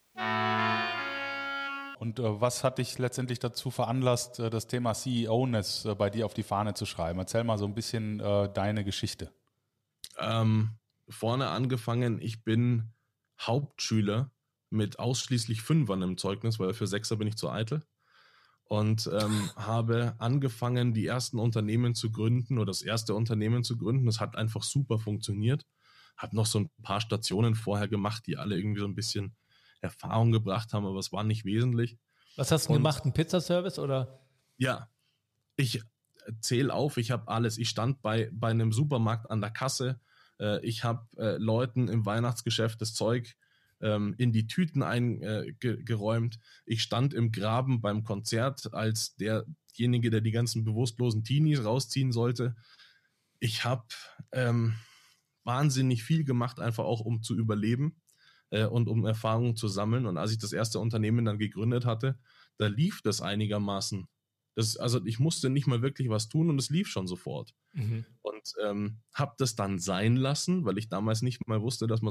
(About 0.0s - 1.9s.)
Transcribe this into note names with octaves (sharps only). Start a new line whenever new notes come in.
A2 F#4
F4
C#4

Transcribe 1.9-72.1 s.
Und äh, was hat dich letztendlich dazu veranlasst, äh, das Thema CEO-Ness äh, bei dir auf die Fahne zu schreiben? Erzähl mal so ein bisschen äh, deine Geschichte. Ähm, vorne angefangen, ich bin Hauptschüler mit ausschließlich Fünfern im Zeugnis, weil für Sechser bin ich zu eitel. Und ähm, habe angefangen, die ersten Unternehmen zu gründen oder das erste Unternehmen zu gründen. Das hat einfach super funktioniert habe noch so ein paar Stationen vorher gemacht, die alle irgendwie so ein bisschen Erfahrung gebracht haben, aber es war nicht wesentlich. Was hast du Und, gemacht? Ein Pizzaservice oder? Ja, ich zähle auf, ich habe alles. Ich stand bei, bei einem Supermarkt an der Kasse, Äh, ich habe äh, Leuten im Weihnachtsgeschäft das Zeug ähm, in die Tüten eingeräumt. Äh, ich stand im Graben beim Konzert als derjenige, der die ganzen bewusstlosen Teenies rausziehen sollte. Ich habe ähm, wahnsinnig viel gemacht, einfach auch um zu überleben äh, und um Erfahrungen zu sammeln. Und als ich das erste Unternehmen dann gegründet hatte, da lief das einigermaßen. Das, also ich musste nicht mal wirklich was tun und es lief schon sofort. Mhm. Und ähm, habe das dann sein lassen, weil ich damals nicht mal wusste, dass man